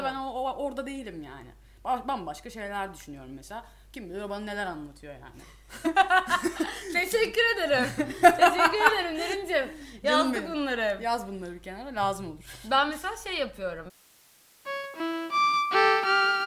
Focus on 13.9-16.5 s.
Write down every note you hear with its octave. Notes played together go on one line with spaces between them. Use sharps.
C#5
E4
D6
G4 A4
G4 F6